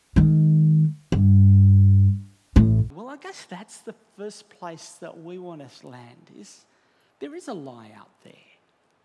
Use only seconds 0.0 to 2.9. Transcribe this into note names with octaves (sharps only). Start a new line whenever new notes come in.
D#3 G#3
G2
A1 A2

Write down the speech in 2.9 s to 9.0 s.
Well, I guess that's the first place that we want to land is there is a lie out there.